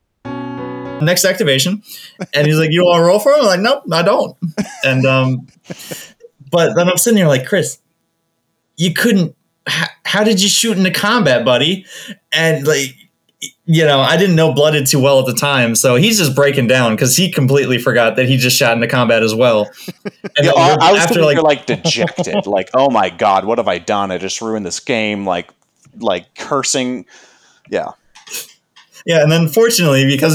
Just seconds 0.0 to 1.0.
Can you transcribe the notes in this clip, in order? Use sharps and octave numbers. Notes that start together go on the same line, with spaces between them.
B2 C#4
F#3 B3
C#4